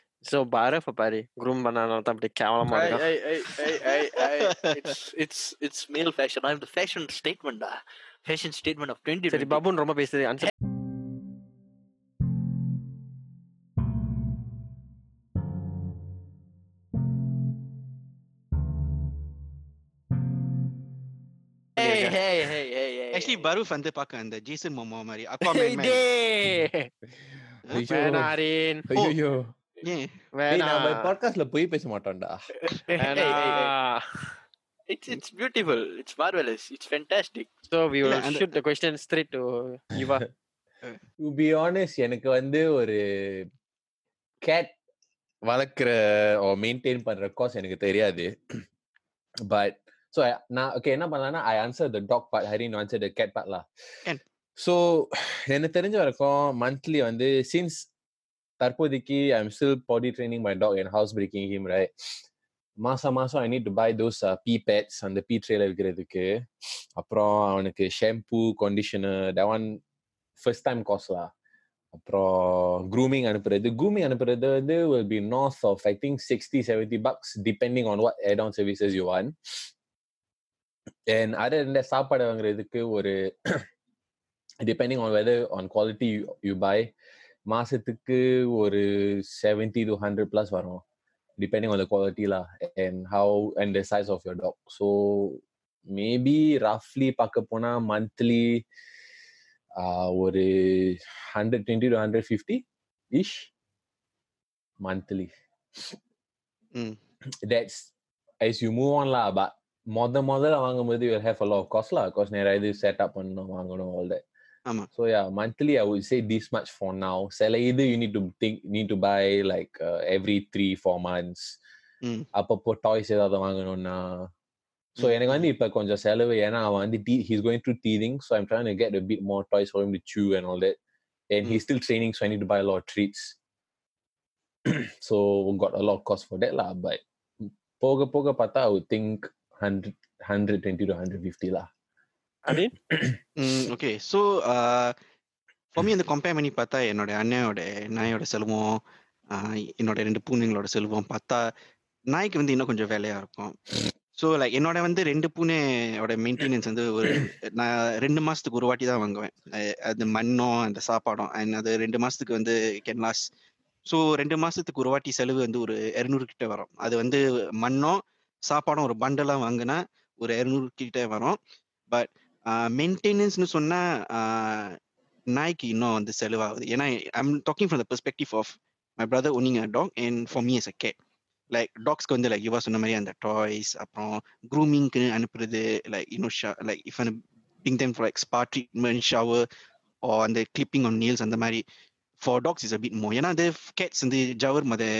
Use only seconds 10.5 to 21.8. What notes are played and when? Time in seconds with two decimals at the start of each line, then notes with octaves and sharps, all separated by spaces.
10.61 B2 G3 C4
12.20 C3 F3 A3 C4
13.77 C2 A#2 F#3 A3
15.35 F#2 D3 F3
16.94 C3 F3 A3
18.52 D2 C#3 E3
20.11 C3 F3 A#3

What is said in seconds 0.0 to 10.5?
so பாரஃப பாரு. க்ரூம் பண்ணாலும் தான் அப்படி கேவலமா இருக்கும் hey, hey, hey, hey, hey. It's it's Fashion statement of 2020. சரி பபுன் ரொம்ப பேசுது answer